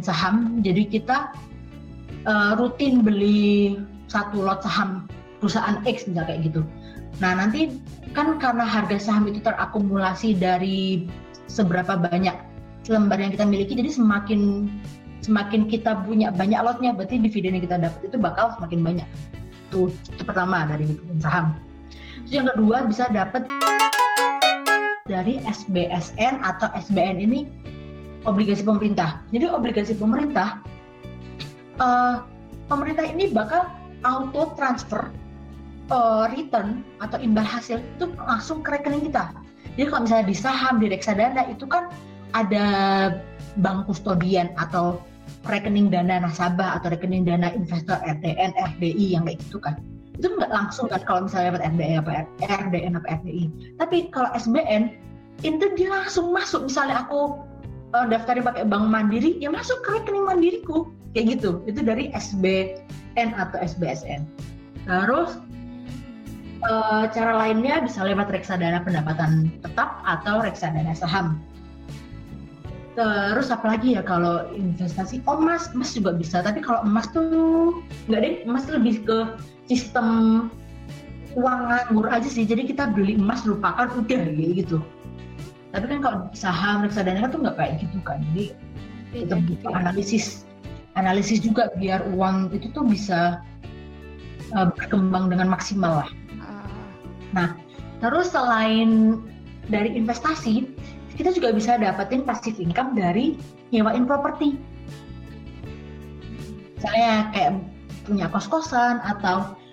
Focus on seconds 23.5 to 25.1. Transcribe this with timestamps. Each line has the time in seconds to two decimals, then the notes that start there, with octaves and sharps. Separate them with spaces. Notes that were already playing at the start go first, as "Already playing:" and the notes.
Already playing: C#4
23.61 C#5 E5
23.67 G#4
23.79 A4 C#5
23.93 G#4
23.99 B4
24.17 C#4 B4
24.42 C#4 D#5 F#5
24.66 G#4 E5 G#5